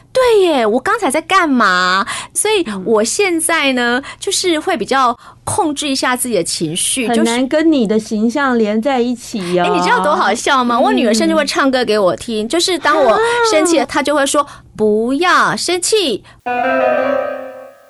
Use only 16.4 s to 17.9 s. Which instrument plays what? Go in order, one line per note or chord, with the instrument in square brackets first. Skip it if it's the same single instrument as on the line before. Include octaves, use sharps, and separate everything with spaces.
[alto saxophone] B3 [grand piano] F#5
[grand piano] F5
[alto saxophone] C4
[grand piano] E5
[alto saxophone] B3 [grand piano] D#5
[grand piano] D5
[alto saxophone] C4
[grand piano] C#5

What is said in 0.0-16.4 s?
对耶，我刚才在干嘛？所以我现在呢，就是会比较控制一下自己的情绪，很难跟你的形象连在一起哟。哎，你知道多好笑吗？我女儿甚至会唱歌给我听，就是当我生气了，她就会说不要生气。